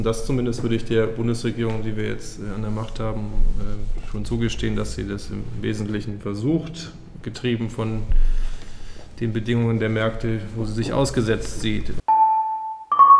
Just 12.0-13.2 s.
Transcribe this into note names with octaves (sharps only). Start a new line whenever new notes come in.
A5
D6
C#6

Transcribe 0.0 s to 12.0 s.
Das zumindest würde ich der Bundesregierung, die wir jetzt äh, an der Macht haben, äh, schon zugestehen, dass sie das im Wesentlichen versucht, getrieben von den Bedingungen der Märkte, wo sie sich ausgesetzt sieht.